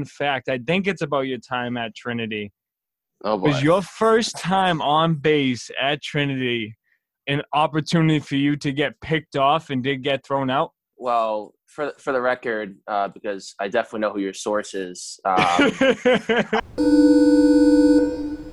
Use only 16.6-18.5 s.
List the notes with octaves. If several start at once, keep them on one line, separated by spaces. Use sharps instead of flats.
D4 D#4 B4